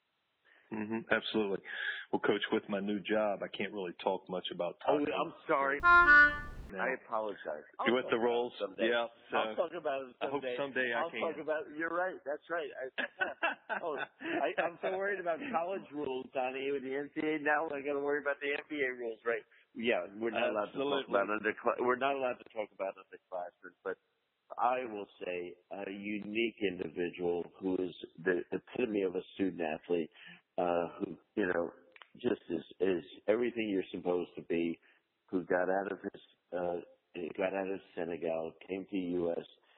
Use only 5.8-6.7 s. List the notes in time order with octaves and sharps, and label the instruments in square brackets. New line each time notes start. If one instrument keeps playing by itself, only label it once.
[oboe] F4
D4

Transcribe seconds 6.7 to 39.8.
Right I apologize. I'll you with the roles? Yeah. So I'll talk about it someday. I hope someday I'll I can. talk about. You're right. That's right. I, oh, I, I'm so worried about college rules, Donnie, with the NCAA. Now I got to worry about the NBA rules, right? Yeah, we're not allowed to talk about under. We're not allowed to talk about underclassmen, but I will say a unique individual who is the epitome of a student athlete, uh, who you know just is is everything you're supposed to be. Who got out of his uh, got out of Senegal, came to the U.S.